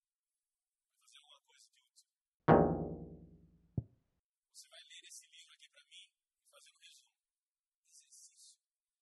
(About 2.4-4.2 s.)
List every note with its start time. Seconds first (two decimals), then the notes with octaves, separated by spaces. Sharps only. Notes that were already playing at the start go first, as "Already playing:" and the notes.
2.48 A#1 E2 A#2 D#3 F#3